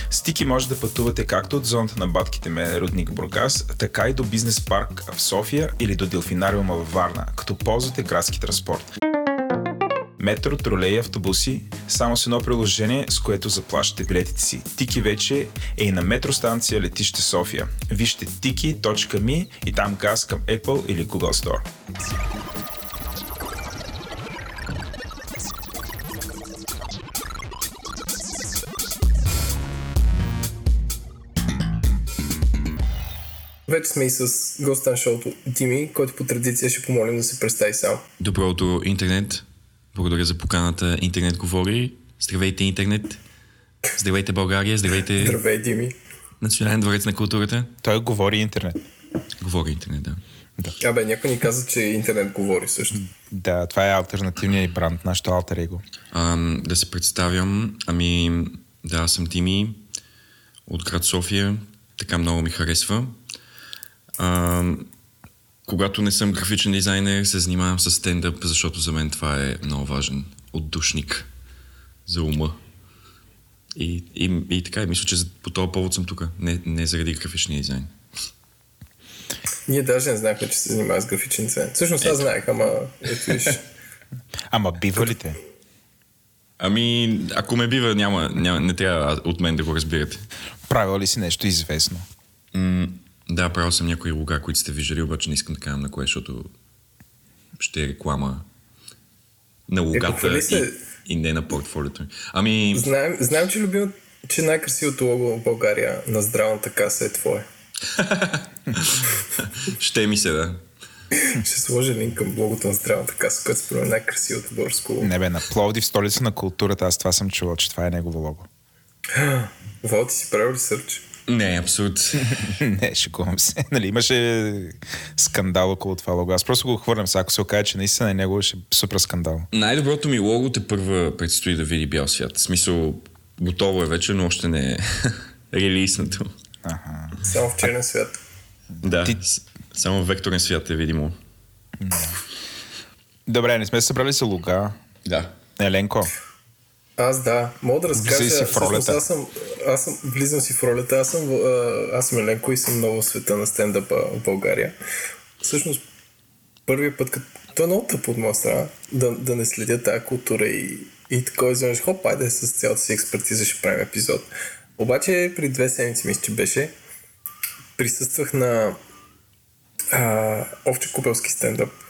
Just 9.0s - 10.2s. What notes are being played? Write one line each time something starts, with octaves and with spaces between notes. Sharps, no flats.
D#4
D4
C#4
C4
A#2 F3 B3
F4
G4
C#5
C5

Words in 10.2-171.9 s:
Метро, тролеи, автобуси, само с едно приложение, с което заплащате билетите си. Тики вече е и на метростанция Летище София. Вижте tiki.me и там газ към Apple или Google Store. Вече сме и с госта на шоуто Дими, който по традиция ще помолим да се представи сам. Добро утро, интернет. Благодаря за поканата. Интернет говори. Здравейте, интернет. Здравейте, България. Здравейте, Здравей, Дими. Национален дворец на културата. Той говори интернет. Говори интернет, да. Абе, някой ни каза, че интернет говори също. Да, това е альтернативният ни бранд, нашето алтер его. Да се представям. Ами, да, аз съм Тими от град София. Така много ми харесва. Ам, когато не съм графичен дизайнер, се занимавам с стендъп, защото за мен това е много важен отдушник за ума. И, и, и така, и мисля, че по този повод съм тук. Не, не заради графичния дизайн. Ние даже не знаехме, че се занимава с графичен дизайн. Всъщност аз знаех, ама ето виж. Ама бива ли те? Ами, ако ме бива, няма, няма, не трябва от мен да го разбирате. Правил ли си нещо известно? М, да, правил съм някои луга, които сте виждали, обаче не искам да казвам на кое, защото ще е реклама на Е, похвали и, се. и не на портфолиото ми. Ами, Знаем, знаем че, любим, че най-красивото лого в България на здравната каса е твое. ще ми се, да. Ще сложа линк към логото на здравната каса, което според мен е най-красивото българско лого. Не бе, на Пловдив, столица на културата, аз това съм чувал, че това е негово лого. Вал, ти си правил ли сърч? Не, абсолютно. не, шикувам се. Нали, имаше скандал около това лого. Аз просто го хвърлям. Сега, ако се окаже, че наистина е негово, ще е супер скандал. Най-доброто ми лого те първа предстои да види бял свят. В смисъл, готово е вече, но още не е релиснато. Ага. Само в черен свят. Да, Ти- с- само в векторен свят е видимо. Добре, не сме се събрали за луга. Да. Еленко, Аз да, мога да разкажа. Си в всъщност ролята. Аз съм, аз съм, влизам си в ролята. Аз съм, аз съм Еленко и съм много в света на стендъпа в България. Всъщност, първият път, като... То е много тъпо от моя страна, да, да не следя тази култура и, и такова изведнъж, хоп, айде с цялата си експертиза ще правим епизод. Обаче, при две седмици, мисля, че беше, присъствах на а, Овче Купелски стендъп